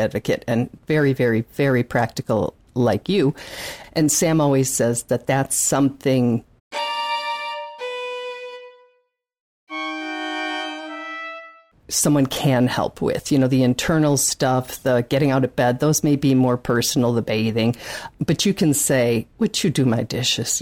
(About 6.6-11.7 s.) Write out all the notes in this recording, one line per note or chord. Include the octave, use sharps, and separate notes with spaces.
D5 A#5
B4
D#4 G5 C#6
F#4
E5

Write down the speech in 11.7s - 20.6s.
someone can help with. You know, the internal stuff, the getting out of bed, those may be more personal, the bathing. But you can say, Would you do my dishes?